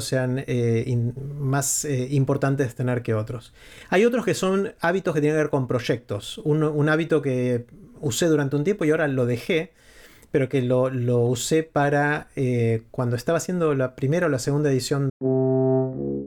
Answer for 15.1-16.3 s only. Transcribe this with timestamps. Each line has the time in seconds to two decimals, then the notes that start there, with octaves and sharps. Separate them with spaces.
15.22 C3
15.94 C#2